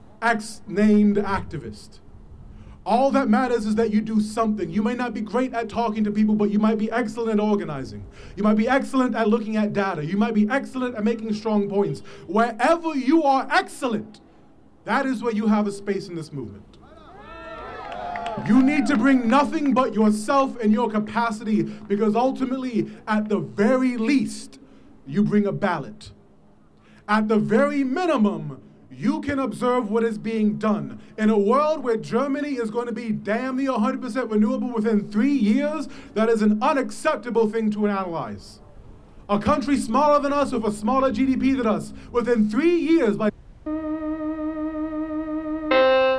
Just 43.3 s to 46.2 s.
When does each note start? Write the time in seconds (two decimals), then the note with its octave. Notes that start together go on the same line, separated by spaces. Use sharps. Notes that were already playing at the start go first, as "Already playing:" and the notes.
43.66 D#4
45.71 C4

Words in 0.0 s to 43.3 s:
X named activist. All that matters is that you do something. You may not be great at talking to people, but you might be excellent at organizing. You might be excellent at looking at data. You might be excellent at making strong points. Wherever you are excellent, that is where you have a space in this movement. You need to bring nothing but yourself and your capacity because ultimately, at the very least, you bring a ballot. At the very minimum, you can observe what is being done. In a world where Germany is going to be damn near 100% renewable within three years, that is an unacceptable thing to analyze. A country smaller than us with a smaller GDP than us, within three years, by